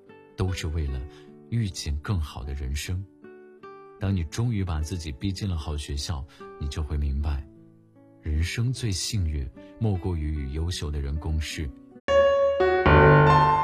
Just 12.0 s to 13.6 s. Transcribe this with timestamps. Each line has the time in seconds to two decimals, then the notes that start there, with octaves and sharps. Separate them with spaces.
12.08 C#5
12.60 F#4
12.86 G1
13.27 A5 C6